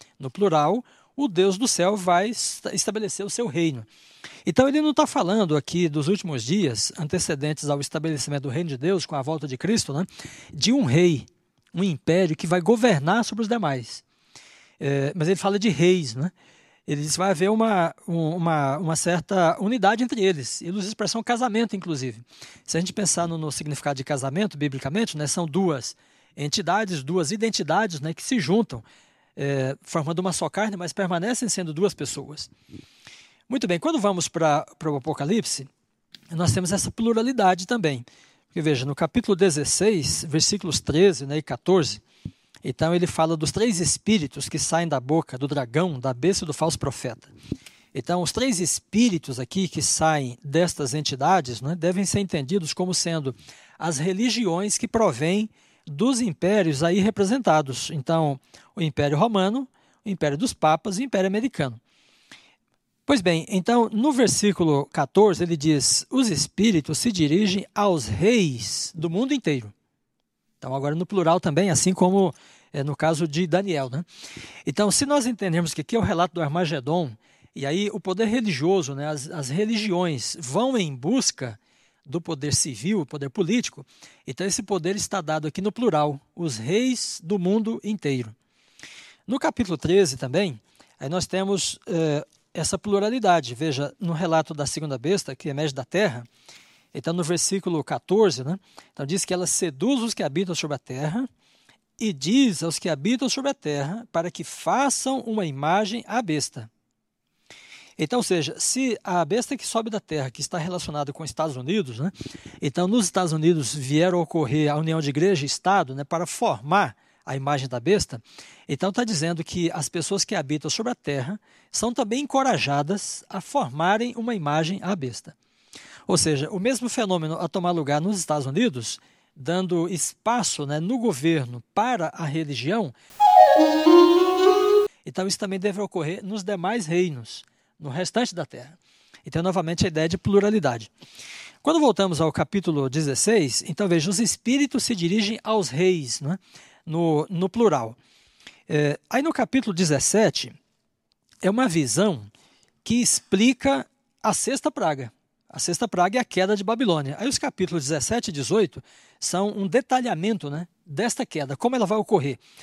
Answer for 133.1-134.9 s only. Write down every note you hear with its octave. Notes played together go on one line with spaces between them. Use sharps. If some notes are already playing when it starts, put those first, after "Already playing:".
G#5
F#5
D#5
C#5
D#4
F4
F4
F#4
F#4
G#4